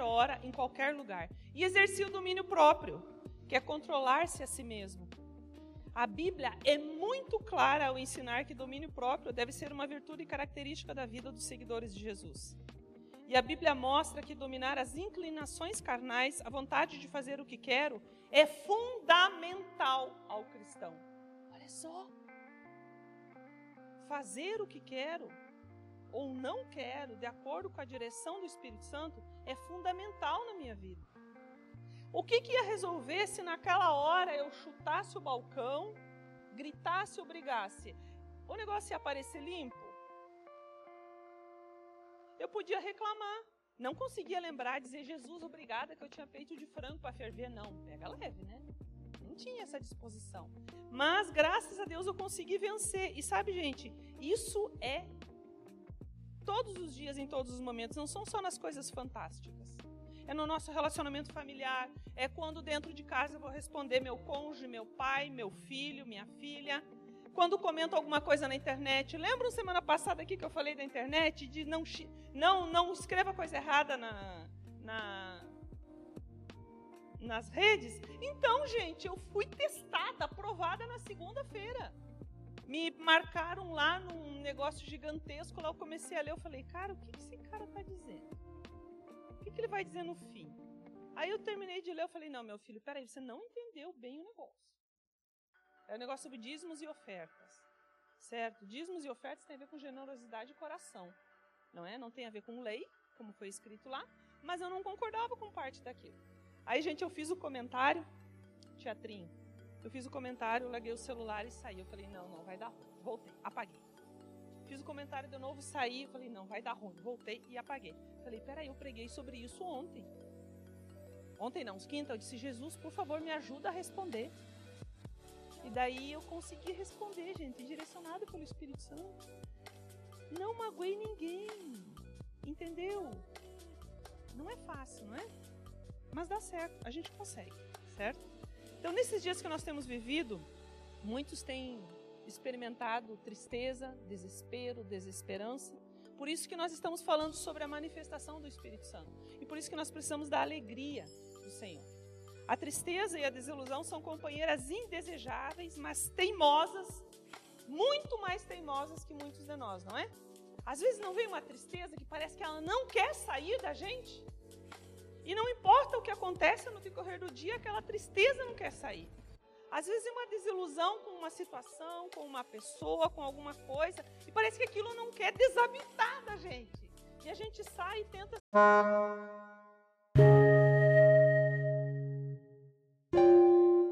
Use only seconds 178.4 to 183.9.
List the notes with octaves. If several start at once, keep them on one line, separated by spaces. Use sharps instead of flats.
G#3
C#3 G#4 D#5
F4 C#5 D5 G5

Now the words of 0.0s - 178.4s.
hora, em qualquer lugar. E exercer o domínio próprio, que é controlar-se a si mesmo. A Bíblia é muito clara ao ensinar que domínio próprio deve ser uma virtude característica da vida dos seguidores de Jesus. E a Bíblia mostra que dominar as inclinações carnais, a vontade de fazer o que quero, é fundamental ao cristão. Olha só. Fazer o que quero ou não quero, de acordo com a direção do Espírito Santo, é fundamental na minha vida. O que, que ia resolver se naquela hora eu chutasse o balcão, gritasse ou brigasse? O negócio ia aparecer limpo? Eu podia reclamar. Não conseguia lembrar, dizer, Jesus, obrigada que eu tinha peito de frango para ferver. Não, pega leve, né? Não tinha essa disposição. Mas, graças a Deus, eu consegui vencer. E sabe, gente, isso é todos os dias, em todos os momentos. Não são só nas coisas fantásticas. É no nosso relacionamento familiar. É quando dentro de casa eu vou responder meu cônjuge, meu pai, meu filho, minha filha quando comento alguma coisa na internet. Lembram semana passada aqui que eu falei da internet? De não, não, não escreva coisa errada na, na, nas redes? Então, gente, eu fui testada, aprovada na segunda-feira. Me marcaram lá num negócio gigantesco, lá eu comecei a ler, eu falei, cara, o que esse cara está dizendo? O que ele vai dizer no fim? Aí eu terminei de ler, eu falei, não, meu filho, peraí, você não entendeu bem o negócio. É um negócio sobre dízimos e ofertas. Certo? Dízimos e ofertas tem a ver com generosidade e coração. Não é? Não tem a ver com lei, como foi escrito lá, mas eu não concordava com parte daquilo. Aí, gente, eu fiz o comentário, teatrinho. Eu fiz o comentário, larguei o celular e saí. Eu falei, não, não, vai dar ruim. Voltei, apaguei. Fiz o comentário de novo, saí. Eu falei, não, vai dar ruim. Voltei e apaguei. Falei, peraí, eu preguei sobre isso ontem. Ontem não, quinta, eu disse, Jesus, por favor, me ajuda a responder. E daí eu consegui responder, gente, direcionado pelo Espírito Santo. Não magoei ninguém. Entendeu? Não é fácil, não é? Mas dá certo, a gente consegue, certo? Então, nesses dias que nós temos vivido, muitos têm experimentado tristeza, desespero, desesperança. Por isso que nós estamos falando sobre a manifestação do Espírito Santo. E por isso que nós precisamos da alegria do Senhor. A tristeza e a desilusão são companheiras indesejáveis, mas teimosas, muito mais teimosas que muitos de nós, não é? Às vezes não vem uma tristeza que parece que ela não quer sair da gente. E não importa o que acontece no decorrer do dia, aquela tristeza não quer sair. Às vezes é uma desilusão com uma situação, com uma pessoa, com alguma coisa, e parece que aquilo não quer desabitar da gente. E a gente sai e tenta